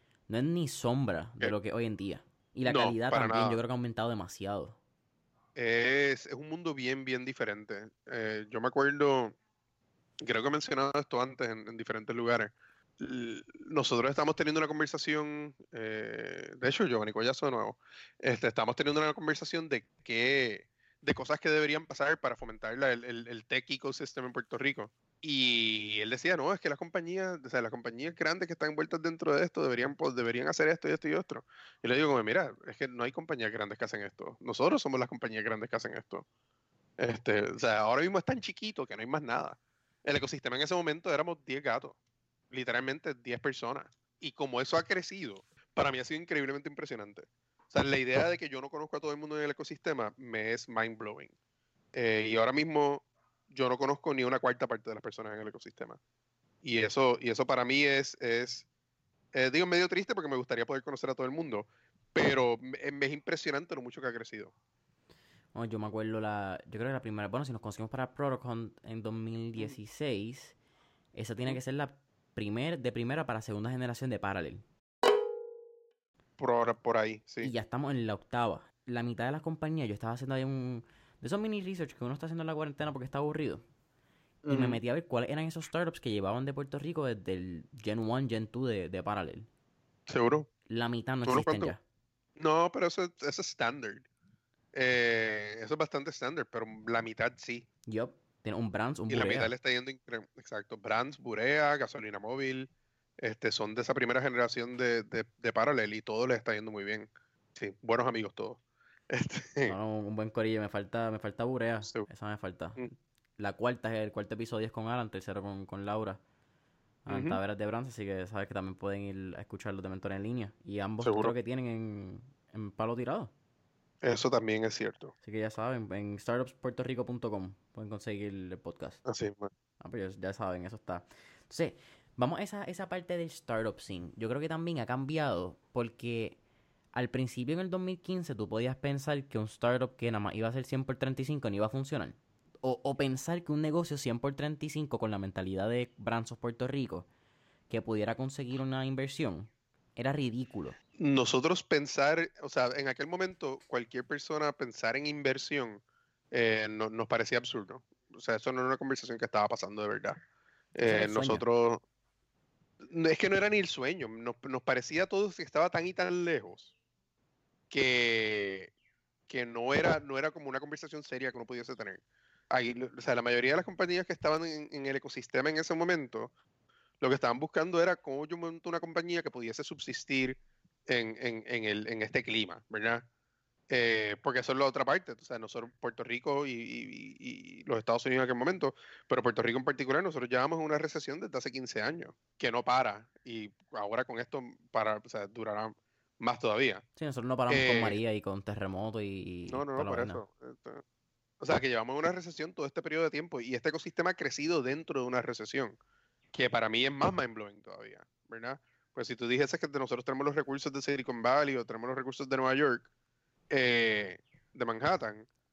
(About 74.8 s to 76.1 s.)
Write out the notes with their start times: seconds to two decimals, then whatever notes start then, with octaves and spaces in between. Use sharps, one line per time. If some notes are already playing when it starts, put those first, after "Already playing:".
75.03 G#4 A#4 B4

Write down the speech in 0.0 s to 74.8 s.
No es ni sombra de Eh, lo que es hoy en día. Y la no, calidad también, nada. yo creo que ha aumentado demasiado. Es, es un mundo bien, bien diferente. Eh, yo me acuerdo, creo que he mencionado esto antes en, en diferentes lugares. Nosotros estamos teniendo una conversación, eh, de hecho, Giovanni Collazo de nuevo, este, estamos teniendo una conversación de qué, de cosas que deberían pasar para fomentar la- el, el, tech ecosystem en Puerto Rico. Y él decía, no, es que las compañías, o sea, las compañías grandes que están envueltas dentro de esto deberían, pues, deberían hacer esto y esto y otro. Y le digo, mira, es que no hay compañías grandes que hacen esto. Nosotros somos las compañías grandes que hacen esto. Este, o sea, ahora mismo es tan chiquito que no hay más nada. El ecosistema en ese momento éramos 10 gatos. Literalmente 10 personas. Y como eso ha crecido, para mí ha sido increíblemente impresionante. O sea, la idea de que yo no conozco a todo el mundo en el ecosistema me es mind blowing. y ahora mismo yo no conozco ni una cuarta parte de las personas en el ecosistema. Y eso, y eso para mí es, es eh, digo, medio triste porque me gustaría poder conocer a todo el mundo, pero me, me es impresionante lo mucho que ha crecido. Bueno, yo me acuerdo la... Yo creo que la primera... Bueno, si nos conocimos para Protocon en 2016, esa tiene que ser la primer, de primera para segunda generación de Parallel.